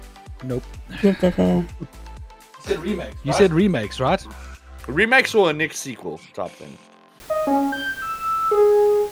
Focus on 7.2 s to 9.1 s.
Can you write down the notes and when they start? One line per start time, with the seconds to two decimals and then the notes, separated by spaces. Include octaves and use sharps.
7.30 D#5
7.47 C#4
7.72 G6
8.02 E6
8.51 G#4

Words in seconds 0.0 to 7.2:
Nope. Zip the fair. You said remakes, right? Remakes or a next sequel type thing.